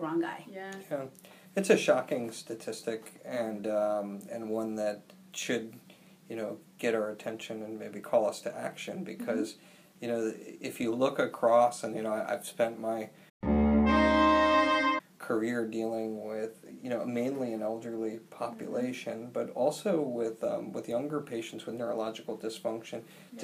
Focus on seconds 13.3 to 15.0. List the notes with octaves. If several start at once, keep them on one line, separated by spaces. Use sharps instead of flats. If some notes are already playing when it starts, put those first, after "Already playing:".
D2
C#4 D#4 C5